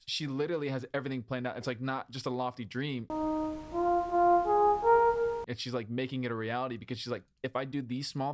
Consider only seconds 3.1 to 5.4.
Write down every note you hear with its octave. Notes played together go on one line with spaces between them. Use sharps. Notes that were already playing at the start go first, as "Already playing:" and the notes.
Already playing: D#4
F4
F4
G#4
A#4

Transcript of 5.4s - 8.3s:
and she's like making it a reality because she's like, if I do these small